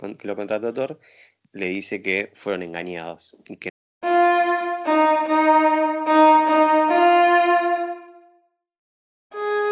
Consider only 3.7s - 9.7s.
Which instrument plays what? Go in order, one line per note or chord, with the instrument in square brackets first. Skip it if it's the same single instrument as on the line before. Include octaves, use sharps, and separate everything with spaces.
[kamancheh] F4
D#4
D#4
D#4
D#4
F4
G#4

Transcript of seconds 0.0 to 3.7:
que lo contrató a Thor le dice que fueron engañados, que